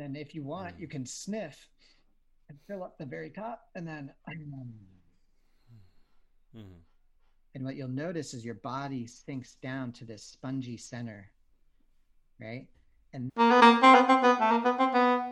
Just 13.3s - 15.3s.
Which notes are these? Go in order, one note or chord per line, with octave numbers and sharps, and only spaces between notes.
A#3
B3
A#3
C4
B3
C4
B3
A3
A#3
B3
C4
B3